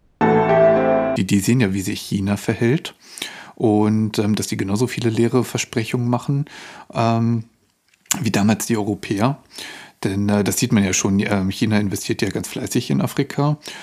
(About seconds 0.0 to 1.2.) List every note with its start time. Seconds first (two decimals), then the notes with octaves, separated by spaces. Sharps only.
0.21 A1 A2 E3 F#4 A4
0.49 E4 G4
0.76 C4 E4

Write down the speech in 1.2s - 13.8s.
Die, die sehen ja, wie sich China verhält und ähm, dass die genauso viele leere Versprechungen machen ähm, wie damals die Europäer. Denn äh, das sieht man ja schon, äh, China investiert ja ganz fleißig in Afrika